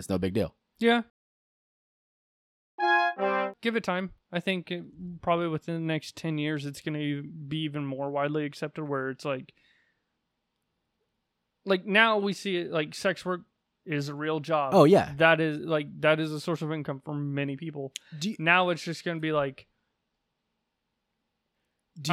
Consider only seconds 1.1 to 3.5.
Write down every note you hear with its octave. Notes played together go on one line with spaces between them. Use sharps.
F4 G#5
G3 C4